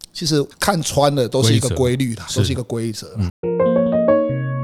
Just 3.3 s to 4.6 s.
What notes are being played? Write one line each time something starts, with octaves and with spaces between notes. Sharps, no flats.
F3 A#4
C5
A#3
C#5
A#3
D#5
D#4 C#5
C3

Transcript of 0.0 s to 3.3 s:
其实看穿了都是一个规律的，都是一个规则。